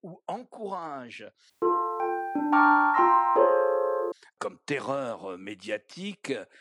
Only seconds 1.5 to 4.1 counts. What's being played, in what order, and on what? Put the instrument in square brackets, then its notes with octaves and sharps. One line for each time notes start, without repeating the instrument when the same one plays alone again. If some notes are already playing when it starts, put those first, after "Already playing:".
[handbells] F4 A4
G5
D4
G5 A5 A#5 C#6 D6 F6
F4 G5 A#5 C6 E6 A#6
F4 G#4 A4 C5 C#5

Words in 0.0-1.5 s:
ou encourage